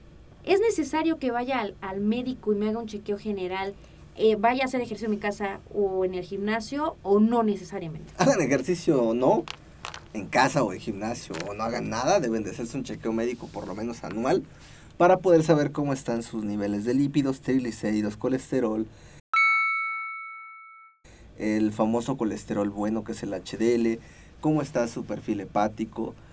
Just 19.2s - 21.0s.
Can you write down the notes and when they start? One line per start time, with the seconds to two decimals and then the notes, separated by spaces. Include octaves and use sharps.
19.34 E6 C#7